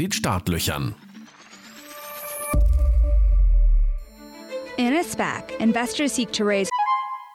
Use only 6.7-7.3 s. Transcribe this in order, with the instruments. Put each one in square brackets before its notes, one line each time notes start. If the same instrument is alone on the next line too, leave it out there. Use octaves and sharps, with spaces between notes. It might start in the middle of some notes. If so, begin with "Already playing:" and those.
[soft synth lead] B5
G#5
C6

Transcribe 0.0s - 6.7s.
den Startlöchern. In a SPAC, investors seek to raise